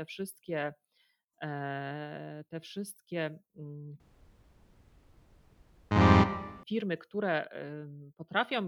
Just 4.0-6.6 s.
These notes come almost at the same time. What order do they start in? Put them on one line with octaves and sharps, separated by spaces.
G#2 F2 G3